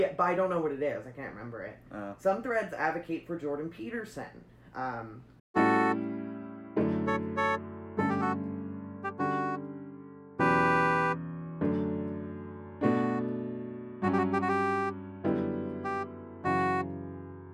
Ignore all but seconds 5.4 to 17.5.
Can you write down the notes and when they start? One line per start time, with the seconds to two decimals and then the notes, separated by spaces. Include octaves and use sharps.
5.55 A2 G3 C#4 E4 F#4 A4
6.76 F#2 D3 A3 E4
7.07 A4 C#5
7.37 A4 C#5
7.97 G2 D3 A3 C#4 A4
8.09 G4
8.21 F#4 A4
9.04 G4
9.19 D3 G3 C#4 F#4
10.39 E2 B2 F#3 C#4 E4 G4 B4
11.61 F#2 D3 A3 D4
12.81 B2 A3 D4 F#4
14.02 G2 F#3 C#4 F#4
14.13 G4
14.18 F#4
14.33 G4
14.42 F#4
14.48 G4
15.24 F#2 D3 G3 B3 E4
15.84 G4
16.44 F#2 C#3 E3 F#4